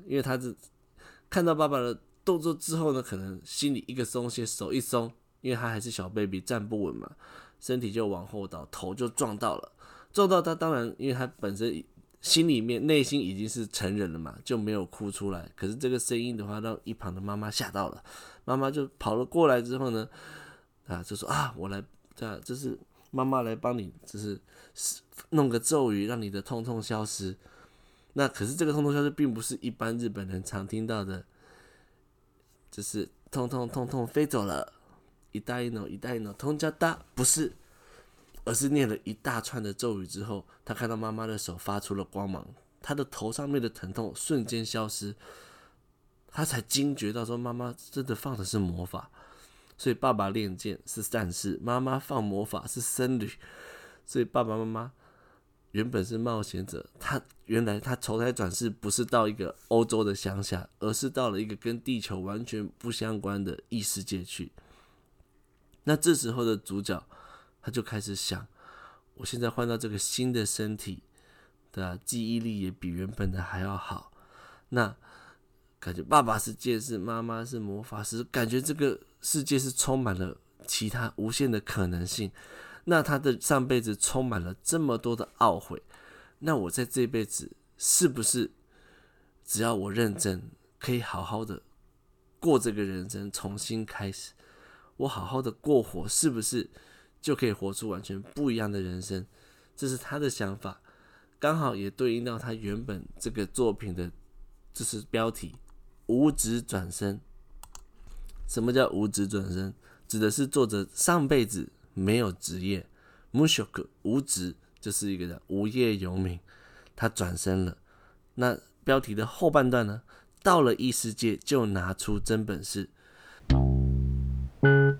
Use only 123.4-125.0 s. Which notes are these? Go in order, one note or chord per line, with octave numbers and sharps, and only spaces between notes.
C2
C#3 G#4 F#6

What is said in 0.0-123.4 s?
因为他是 看到爸爸的动作之后呢，可能心里一个松懈，手一松，因为他还是小 baby，站不稳嘛。” 身体就往后倒，头就撞到了，撞到他。当然，因为他本身心里面内心已经是成人了嘛，就没有哭出来。可是这个声音的话，让一旁的妈妈吓到了。妈妈就跑了过来之后呢，啊，就说啊，我来，这就是妈妈来帮你，就是弄个咒语，让你的痛痛消失。那可是这个痛痛消失，并不是一般日本人常听到的，就是痛痛痛痛飞走了。一大一脑，一大一脑，通加大不是，而是念了一大串的咒语之后，他看到妈妈的手发出了光芒，他的头上面的疼痛瞬间消失，他才惊觉到说妈妈真的放的是魔法，所以爸爸练剑是战士，妈妈放魔法是僧侣，所以爸爸妈妈原本是冒险者，他原来他投胎转世不是到一个欧洲的乡下，而是到了一个跟地球完全不相关的异世界去。那这时候的主角，他就开始想：我现在换到这个新的身体，对啊，记忆力也比原本的还要好。那感觉爸爸是剑士，妈妈是魔法师，感觉这个世界是充满了其他无限的可能性。那他的上辈子充满了这么多的懊悔，那我在这辈子是不是只要我认真，可以好好的过这个人生，重新开始？我好好的过活，是不是就可以活出完全不一样的人生？这是他的想法，刚好也对应到他原本这个作品的，就是标题“无职转生”。什么叫无职转生？指的是作者上辈子没有职业，无职无职就是一个人无业游民，他转生了。那标题的后半段呢？到了异世界就拿出真本事。